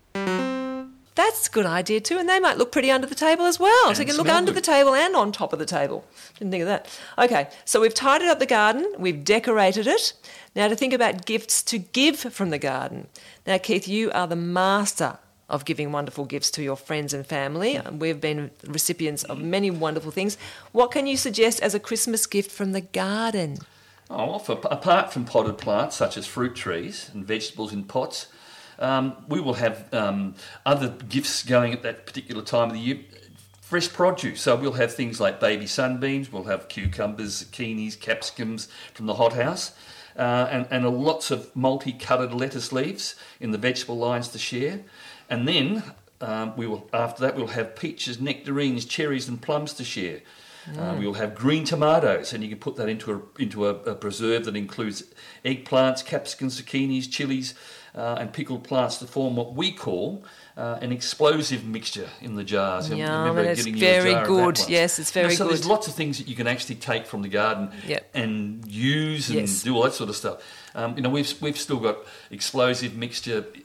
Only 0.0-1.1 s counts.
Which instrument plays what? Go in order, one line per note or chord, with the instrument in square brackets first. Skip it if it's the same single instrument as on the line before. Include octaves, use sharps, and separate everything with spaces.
[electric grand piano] G3
F#3
C4